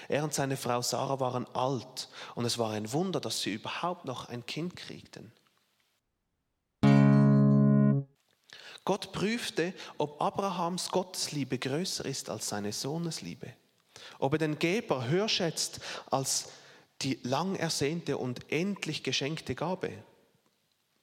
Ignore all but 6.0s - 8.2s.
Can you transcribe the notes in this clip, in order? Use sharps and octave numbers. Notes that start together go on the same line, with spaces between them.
C#3 G#3